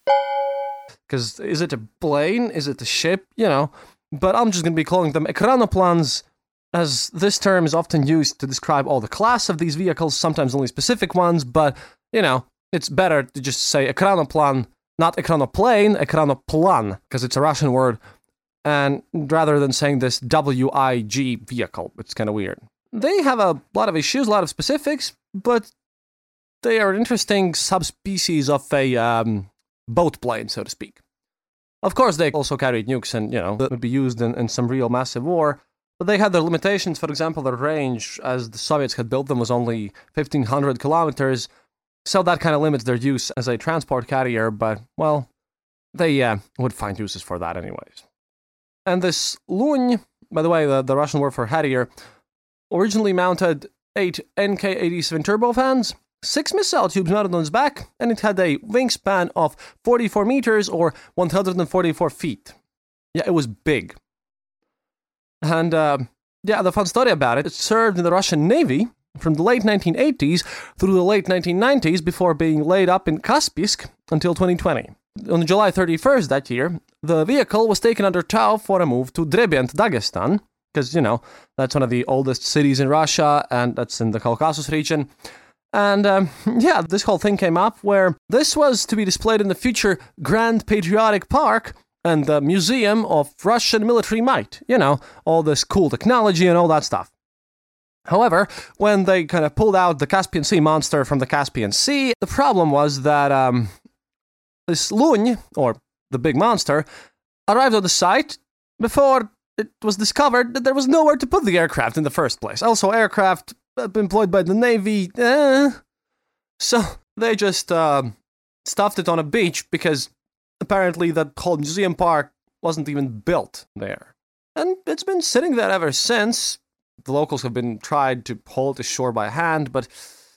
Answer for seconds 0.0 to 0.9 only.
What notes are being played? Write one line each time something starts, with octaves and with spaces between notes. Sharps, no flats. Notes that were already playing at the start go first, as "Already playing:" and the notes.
C#5 G#5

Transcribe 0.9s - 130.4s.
because is it a plane? Is it a ship? You know. But I'm just going to be calling them ekranoplans as this term is often used to describe all the class of these vehicles, sometimes only specific ones, but, you know, it's better to just say ekranoplan, not ekranoplane, ekranoplan, because it's a Russian word, and rather than saying this WIG vehicle, it's kind of weird. They have a lot of issues, a lot of specifics, but they are an interesting subspecies of a um, boat plane, so to speak. Of course, they also carried nukes and, you know, that would be used in, in some real massive war. But they had their limitations. For example, their range, as the Soviets had built them, was only 1,500 kilometers. So that kind of limits their use as a transport carrier. But, well, they uh, would find uses for that anyways. And this Luny, by the way, the, the Russian word for Harrier, originally mounted eight NK 87 turbofans six missile tubes mounted on its back, and it had a wingspan of 44 meters or 144 feet. Yeah, it was big. And uh, yeah, the fun story about it, it served in the Russian Navy from the late 1980s through the late 1990s before being laid up in Kaspiysk until 2020. On July 31st that year, the vehicle was taken under tow for a move to Derbent, Dagestan, because, you know, that's one of the oldest cities in Russia and that's in the Caucasus region. And um, yeah, this whole thing came up where this was to be displayed in the future Grand Patriotic Park and the Museum of Russian Military Might. You know, all this cool technology and all that stuff. However, when they kind of pulled out the Caspian Sea monster from the Caspian Sea, the problem was that um, this Luny, or the big monster, arrived on the site before it was discovered that there was nowhere to put the aircraft in the first place. Also, aircraft employed by the Navy, eh. So they just uh, stuffed it on a beach because apparently that whole museum park wasn't even built there. And it's been sitting there ever since. The locals have been tried to pull it ashore by hand, but